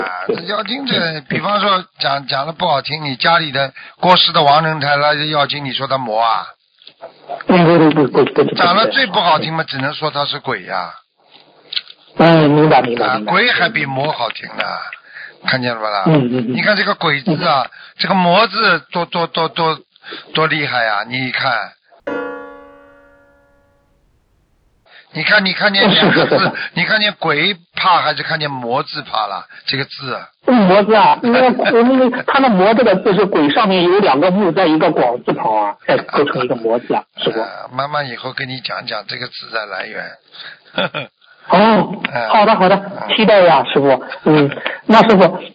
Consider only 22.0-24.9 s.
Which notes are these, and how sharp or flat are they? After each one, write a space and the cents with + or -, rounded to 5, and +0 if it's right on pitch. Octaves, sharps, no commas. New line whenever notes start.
A#3 +0 C#4 +30 B4 +0